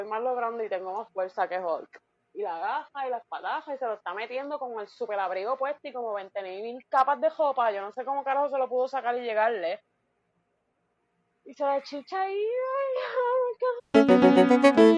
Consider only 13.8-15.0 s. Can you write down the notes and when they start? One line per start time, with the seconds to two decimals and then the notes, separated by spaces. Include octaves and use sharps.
13.94 A3 C#4
14.08 F#3 B3
14.22 F#3 C#4
14.36 F#3
14.50 B3
14.64 C#4
14.77 A3 E4